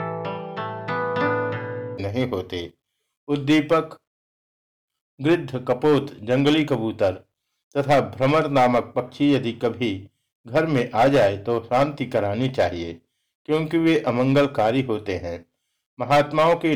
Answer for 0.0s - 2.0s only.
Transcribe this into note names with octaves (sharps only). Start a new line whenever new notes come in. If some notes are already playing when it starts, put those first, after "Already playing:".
Already playing: A2 E3 G4 A4
G3
A2 A3
E3 B3
A2 B3 D4
B2